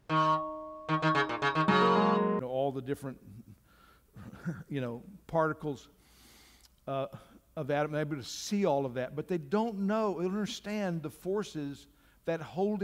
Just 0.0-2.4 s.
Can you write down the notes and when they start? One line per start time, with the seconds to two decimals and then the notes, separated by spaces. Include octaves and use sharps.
0.09 D#3
0.89 D#3
1.02 D#3
1.15 C#3
1.29 A#2
1.42 C#3
1.55 D#3
1.68 C#3 F#3
1.81 A#3
1.95 G#3